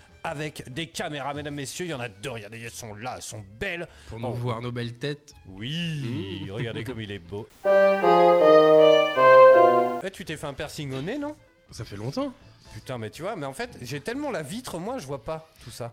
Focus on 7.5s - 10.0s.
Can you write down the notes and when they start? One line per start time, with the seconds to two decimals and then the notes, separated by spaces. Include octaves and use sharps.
7.65 G3 G4
8.02 F3 G#4
8.41 D#3 D#5
8.79 D5
9.16 C3 C5
9.54 B2 F4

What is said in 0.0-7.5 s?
Avec des caméras, mesdames, messieurs, il y en a deux. Regardez, elles sont là, elles sont belles. Pour nous Oh, voir nos belles têtes. Oui, regardez comme il est beau.